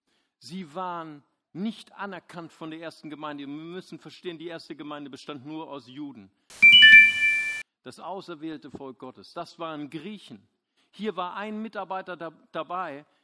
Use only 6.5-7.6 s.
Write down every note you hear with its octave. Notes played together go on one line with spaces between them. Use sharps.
D7
F#7
A6
D7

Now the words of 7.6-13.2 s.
Das auserwählte Volk Gottes. Das waren Griechen. Hier war ein Mitarbeiter da, dabei,